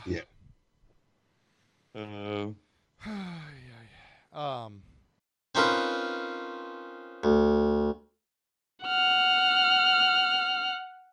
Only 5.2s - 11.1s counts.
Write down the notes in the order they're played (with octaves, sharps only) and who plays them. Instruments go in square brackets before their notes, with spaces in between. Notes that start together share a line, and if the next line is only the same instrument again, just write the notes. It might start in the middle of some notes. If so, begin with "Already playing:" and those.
[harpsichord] C4 C#4 D#4 F4 A#4 B4
D2
[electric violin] F#5 F6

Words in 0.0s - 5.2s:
Yeah. Uh, Um,